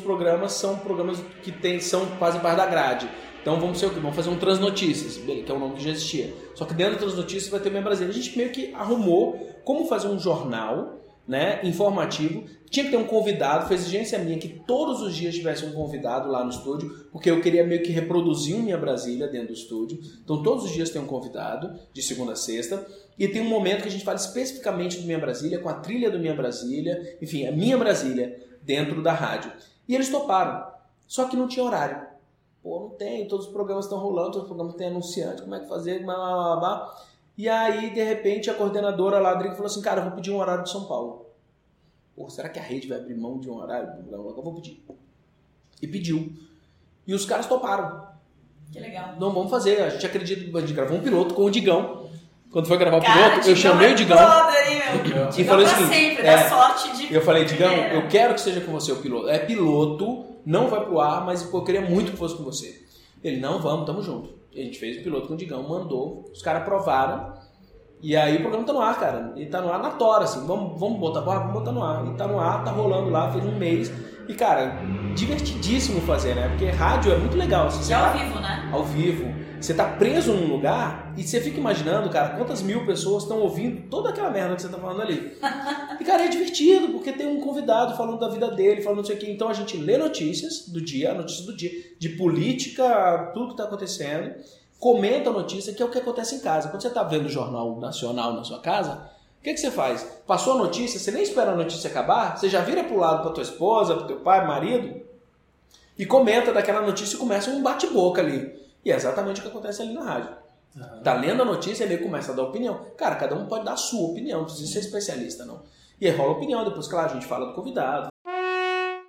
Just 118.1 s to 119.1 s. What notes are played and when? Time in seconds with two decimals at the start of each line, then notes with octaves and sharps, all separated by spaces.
118.27 F#4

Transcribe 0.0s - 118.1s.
os programas são programas que tem, são quase parte da grade. Então vamos ser? Vamos fazer um Transnotícias, que é um nome que já existia. Só que dentro do Transnotícias vai ter Minha Brasília. A gente meio que arrumou como fazer um jornal né, informativo. Tinha que ter um convidado, foi exigência minha que todos os dias tivesse um convidado lá no estúdio, porque eu queria meio que reproduzir o Minha Brasília dentro do estúdio. Então todos os dias tem um convidado, de segunda a sexta, e tem um momento que a gente fala especificamente do Minha Brasília, com a trilha do Minha Brasília, enfim, a Minha Brasília dentro da rádio. E eles toparam, só que não tinha horário. Pô, não tem, todos os programas estão rolando, todos os programas têm anunciante, como é que fazer, blá, blá, blá, E aí, de repente, a coordenadora lá, Adri, falou assim, cara, eu vou pedir um horário de São Paulo. Pô, será que a rede vai abrir mão de um horário? Eu vou pedir. E pediu. E os caras toparam. Que legal. Não, vamos fazer. A gente acredita, a gente gravou um piloto com o Digão. Quando foi gravar o cara, piloto, eu chamei o Digão. e falei assim, sempre, é, sorte de. Eu falei, Digão, eu quero que seja com você o piloto. É piloto, não vai pro ar, mas pô, eu queria muito que fosse com você. Ele, não, vamos, tamo junto. E a gente fez o piloto com o Digão, mandou, os caras aprovaram. E aí o programa tá no ar, cara. E tá no ar na tora, assim. Vamos, vamos botar pro ar? Vamos botar no ar. E tá no ar, tá rolando lá, fez um mês. E, cara, divertidíssimo fazer, né? Porque rádio é muito legal. Assim, é ao vivo, né? Ao vivo. Você tá preso num lugar e você fica imaginando, cara, quantas mil pessoas estão ouvindo toda aquela merda que você tá falando ali. E, cara, é divertido, porque tem um convidado falando da vida dele, falando não sei o quê. Então a gente lê notícias do dia, notícias do dia, de política, tudo que tá acontecendo, comenta a notícia, que é o que acontece em casa. Quando você tá vendo o Jornal Nacional na sua casa, o que, que você faz? Passou a notícia, você nem espera a notícia acabar, você já vira pro lado pra tua esposa, pro teu pai, marido, e comenta daquela notícia e começa um bate-boca ali. E é exatamente o que acontece ali na rádio. Tá lendo a notícia e ele começa a dar opinião. Cara, cada um pode dar a sua opinião, não precisa ser especialista, não. E aí rola opinião, depois, claro, a gente fala do convidado,